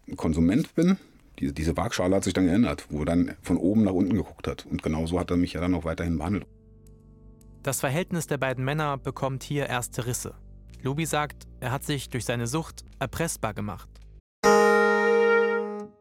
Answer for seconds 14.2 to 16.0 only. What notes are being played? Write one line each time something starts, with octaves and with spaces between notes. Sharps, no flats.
G#3 A#4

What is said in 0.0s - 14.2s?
Konsument bin, diese, diese Waagschale hat sich dann geändert, wo er dann von oben nach unten geguckt hat. Und genauso hat er mich ja dann auch weiterhin behandelt. Das Verhältnis der beiden Männer bekommt hier erste Risse. Lubi sagt, er hat sich durch seine Sucht erpressbar gemacht.